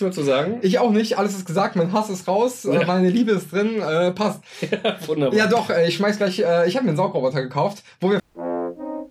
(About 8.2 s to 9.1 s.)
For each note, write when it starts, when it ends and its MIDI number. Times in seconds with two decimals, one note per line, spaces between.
8.36 8.68 41
8.77 9.01 60
8.77 9.01 61
8.77 9.01 63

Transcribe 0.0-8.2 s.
mehr zu sagen. Ich auch nicht, alles ist gesagt, mein Hass ist raus, äh, Ja. meine Liebe ist drin, äh, passt. wunderbar. Ja doch, äh, ich schmeiß gleich, äh, ich habe mir einen Saugroboter gekauft, wo wir